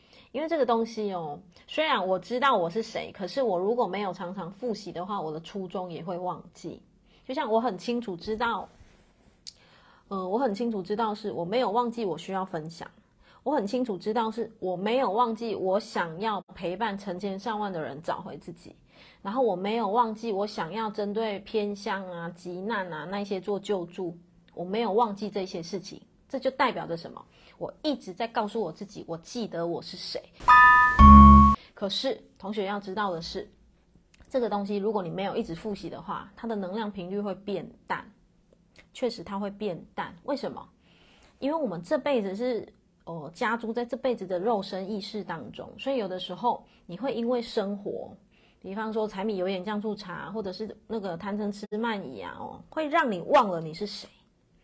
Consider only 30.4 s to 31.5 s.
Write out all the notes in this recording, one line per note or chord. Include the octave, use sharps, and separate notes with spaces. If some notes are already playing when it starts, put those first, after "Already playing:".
B5 D#6 A6
C#2 C#6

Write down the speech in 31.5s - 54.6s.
可是同学要知道的是，这个东西如果你没有一直复习的话，它的能量频率会变淡，确实它会变淡。为什么？因为我们这辈子是哦，加诸在这辈子的肉身意识当中，所以有的时候你会因为生活，比方说柴米油盐酱醋茶，或者是那个贪嗔痴慢疑啊，哦，会让你忘了你是谁。